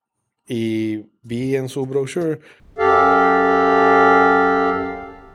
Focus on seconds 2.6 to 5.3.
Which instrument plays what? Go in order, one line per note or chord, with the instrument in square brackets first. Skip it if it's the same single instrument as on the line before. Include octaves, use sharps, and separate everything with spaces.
[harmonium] F#2 G4 A4 F5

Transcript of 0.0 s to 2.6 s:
y vi en su brochure